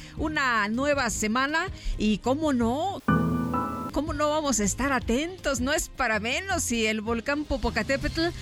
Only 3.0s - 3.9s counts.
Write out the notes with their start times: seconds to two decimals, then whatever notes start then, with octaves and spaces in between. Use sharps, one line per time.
3.08 E2 B2 A3 D6 F#6
3.54 B5 E6